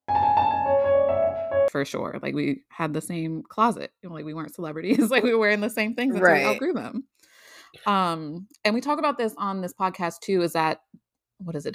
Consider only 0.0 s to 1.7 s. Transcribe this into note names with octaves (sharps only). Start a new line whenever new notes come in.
G#5
A5
G#5
A5
G#5
C#5
C#5
D5
E5
E5
C#5